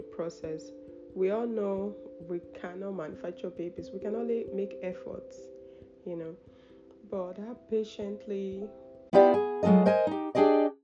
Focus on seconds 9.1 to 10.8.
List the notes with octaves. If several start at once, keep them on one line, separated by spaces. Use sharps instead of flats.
B3 E4 F4 G4 D5
G#4
F#3 G#3 F4 A4 D#5
A#4 C5 D#5 G#5
D#4 G4
D4 G4 G#4 D5 D#5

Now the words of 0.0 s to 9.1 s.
process. We all know we cannot manufacture babies, we can only make efforts, you know. But have patiently,